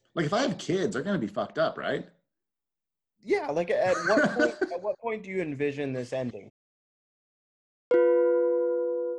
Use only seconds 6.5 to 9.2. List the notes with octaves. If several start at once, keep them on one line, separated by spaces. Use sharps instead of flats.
F4 B4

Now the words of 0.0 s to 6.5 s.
Like if I have kids, they're gonna be fucked up, right? Yeah, like at what point at what point do you envision this ending?